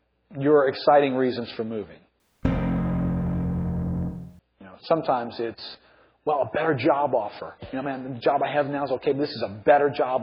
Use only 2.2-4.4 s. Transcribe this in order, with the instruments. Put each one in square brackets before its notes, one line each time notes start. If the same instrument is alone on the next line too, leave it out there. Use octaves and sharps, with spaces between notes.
[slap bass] F1 D#2 D#3 C4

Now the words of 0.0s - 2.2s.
your exciting reasons for moving.